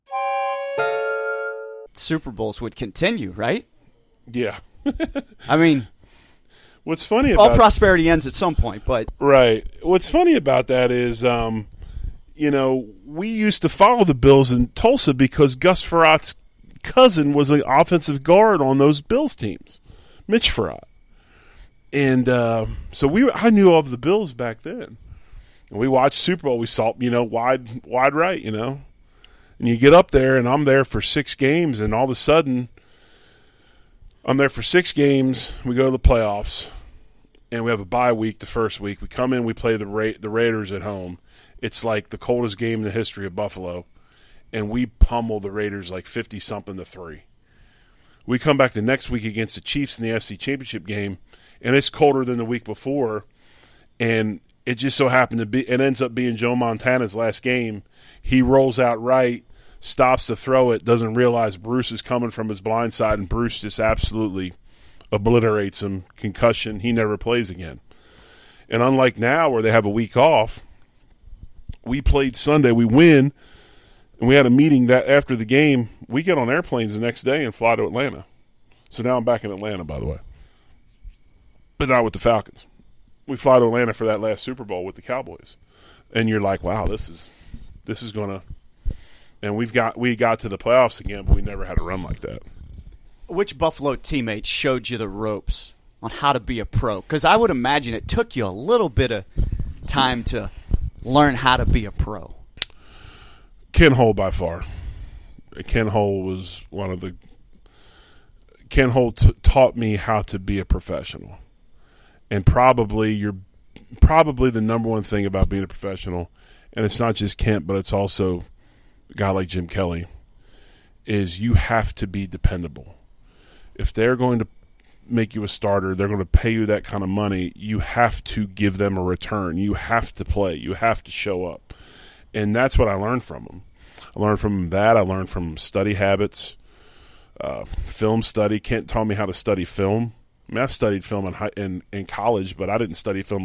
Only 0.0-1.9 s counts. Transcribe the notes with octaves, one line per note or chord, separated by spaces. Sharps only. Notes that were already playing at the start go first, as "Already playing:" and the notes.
C#5 G5 C6
A4 D#5 F5 F6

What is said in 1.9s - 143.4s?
Super Bowls would continue, right? Yeah. I mean, what's funny all prosperity ends at some point, but right. What's funny about that is, um, you know, we used to follow the Bills in Tulsa because Gus Frerotte's cousin was an offensive guard on those Bills teams, Mitch Frerotte, and uh, so we I knew of the Bills back then. And we watched Super Bowl. We saw, you know, wide, wide right, you know, and you get up there, and I'm there for six games, and all of a sudden, I'm there for six games. We go to the playoffs, and we have a bye week the first week. We come in, we play the Ra- the Raiders at home. It's like the coldest game in the history of Buffalo, and we pummel the Raiders like fifty something to three. We come back the next week against the Chiefs in the FC Championship game, and it's colder than the week before, and it just so happened to be. It ends up being Joe Montana's last game. He rolls out right stops to throw it, doesn't realize Bruce is coming from his blind side, and Bruce just absolutely obliterates him. Concussion, he never plays again. And unlike now, where they have a week off, we played Sunday, we win, and we had a meeting that after the game. We get on airplanes the next day and fly to Atlanta. So now I'm back in Atlanta, by the way, but not with the Falcons. We fly to Atlanta for that last Super Bowl with the Cowboys, and you're like, wow, this is this is to and we've got we got to the playoffs again, but we never had a run like that. Which Buffalo teammates showed you the ropes on how to be a pro? Because I would imagine it took you a little bit of time to learn how to be a pro. Kent Hull by far. Kent Hull was one of the. Kent Hull t- taught me how to be a professional, and probably you're probably the number one thing about being a professional, and it's not just Kent, but it's also a guy like Jim Kelly, is you have to be dependable. If they're going to make you a starter, they're going to pay you that kind of money. You have to give them a return. You have to play. You have to show up, and that's what I learned from them. I learned from that. I learned from study habits, uh, film study. Kent taught me how to study film. I, mean, I studied film in, high, in in college, but I didn't study film